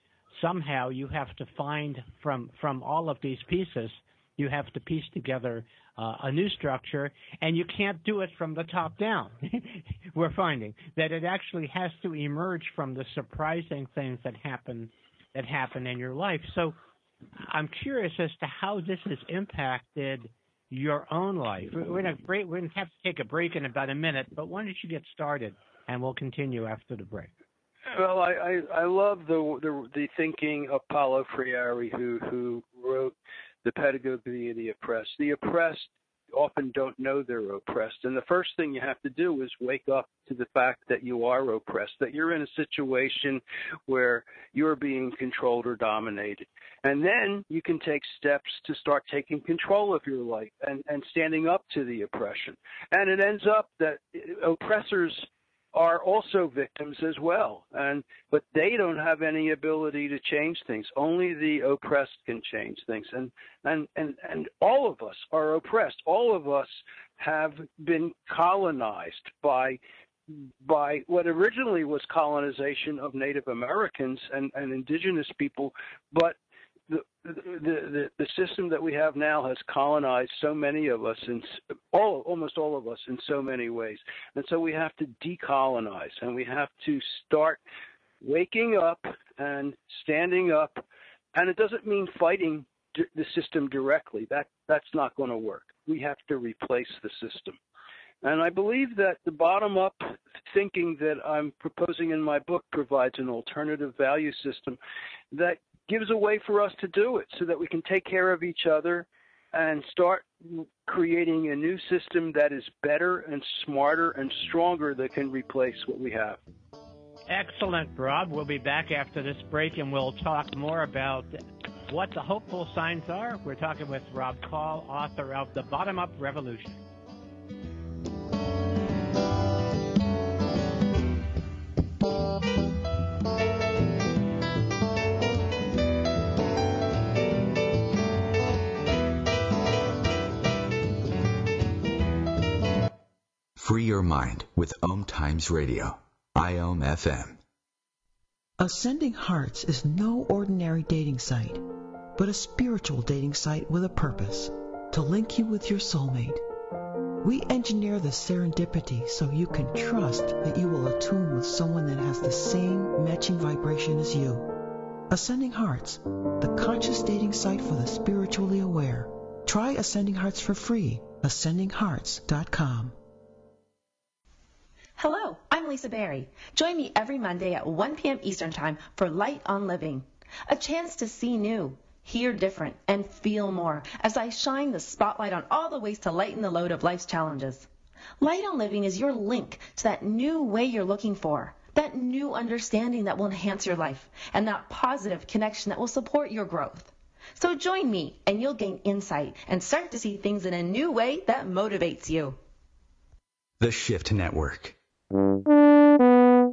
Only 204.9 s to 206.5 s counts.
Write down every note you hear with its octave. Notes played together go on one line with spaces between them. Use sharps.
G2
D4
B3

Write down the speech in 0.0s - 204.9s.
somehow you have to find from from all of these pieces you have to piece together uh, a new structure, and you can't do it from the top down. We're finding that it actually has to emerge from the surprising things that happen that happen in your life. So, I'm curious as to how this has impacted your own life. We're to break. We're to have to take a break in about a minute, but why don't you get started, and we'll continue after the break. Well, I, I, I love the, the the thinking of Paulo Freire, who who wrote the pedagogy of the oppressed. The oppressed often don't know they're oppressed. And the first thing you have to do is wake up to the fact that you are oppressed, that you're in a situation where you're being controlled or dominated. And then you can take steps to start taking control of your life and, and standing up to the oppression. And it ends up that oppressors are also victims as well. And but they don't have any ability to change things. Only the oppressed can change things. And and and and all of us are oppressed. All of us have been colonized by by what originally was colonization of Native Americans and, and indigenous people, but the, the, system that we have now has colonized so many of us in all almost all of us in so many ways and so we have to decolonize and we have to start waking up and standing up and it doesn't mean fighting the system directly. That that's not going to work. We have to replace the system. And I believe that the bottom up thinking that I'm proposing in my book provides an alternative value system that gives a way for us to do it so that we can take care of each other and start creating a new system that is better and smarter and stronger that can replace what we have. Excellent, Rob. We'll be back after this break and we'll talk more about what the hopeful signs are. We're talking with Rob Kall, author of The Bottom Up Revolution. Free your mind with Om Times Radio. IOM FM. Ascending Hearts is no ordinary dating site, but a spiritual dating site with a purpose to link you with your soulmate. We engineer the serendipity so you can trust that you will attune with someone that has the same matching vibration as you. Ascending Hearts, the conscious dating site for the spiritually aware. Try Ascending Hearts for free. AscendingHearts.com. Hello, I'm Lisa Barry. Join me every Monday at 1 p.m. Eastern Time for Light on Living. A chance to see new, hear different, and feel more as I shine the spotlight on all the ways to lighten the load of life's challenges. Light on Living is your link to that new way you're looking for, that new understanding that will enhance your life, and that positive connection that will support your growth. So join me and you'll gain insight and start to see things in a new way that motivates you. The Shift Network,